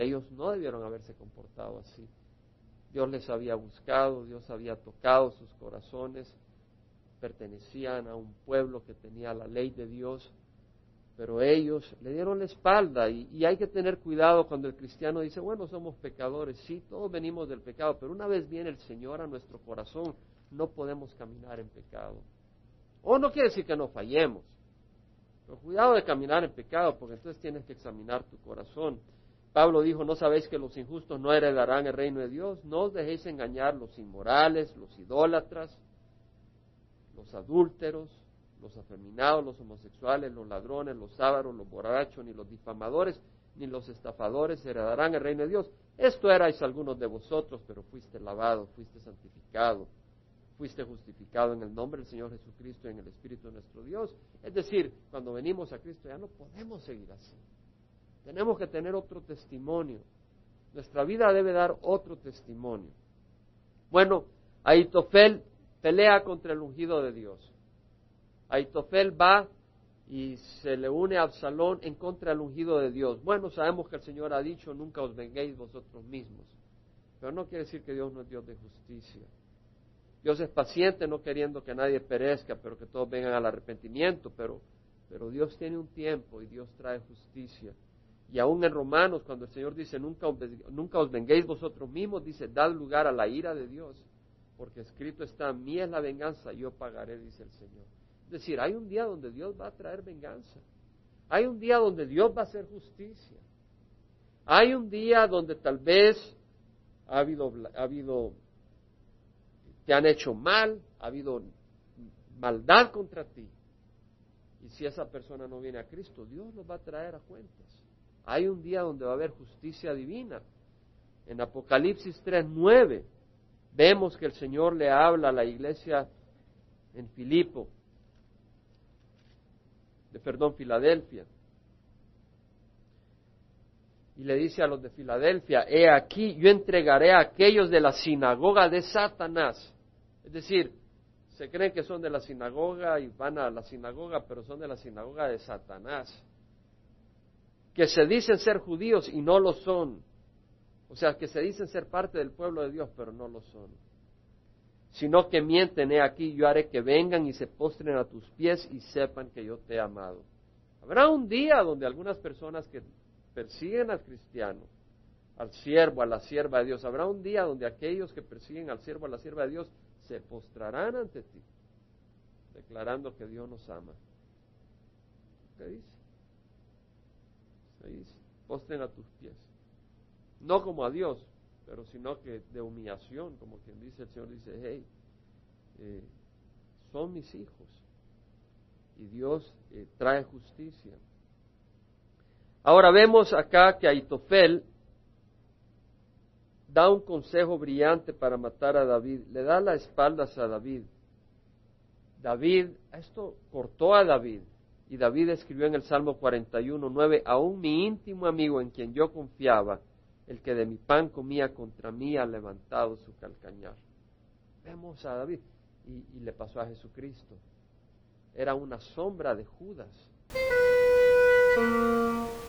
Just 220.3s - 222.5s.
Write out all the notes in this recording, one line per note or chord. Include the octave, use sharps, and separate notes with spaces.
C5
B4
A#3